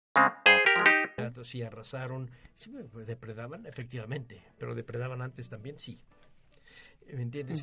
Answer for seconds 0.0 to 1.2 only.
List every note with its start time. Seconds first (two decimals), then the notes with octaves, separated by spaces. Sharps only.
0.16 C#3 G#3 C4
0.46 G2 G#4 C5
0.66 G4 A#4
0.76 F3 G#3
0.86 D#4 G4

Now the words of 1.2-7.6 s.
piratas y arrasaron. Sí, pues, depredaban, efectivamente, pero depredaban antes también, sí. ¿Me entiendes?